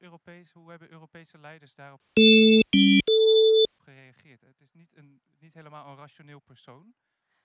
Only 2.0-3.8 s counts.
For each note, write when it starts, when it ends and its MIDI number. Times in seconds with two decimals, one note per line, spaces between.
2.17 2.61 57
2.17 2.61 69
2.73 3.00 55
2.73 3.00 61
3.08 3.65 69